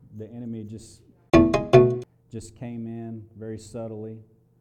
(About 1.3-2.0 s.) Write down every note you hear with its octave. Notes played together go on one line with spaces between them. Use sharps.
E2 A3
G#3
B2 A3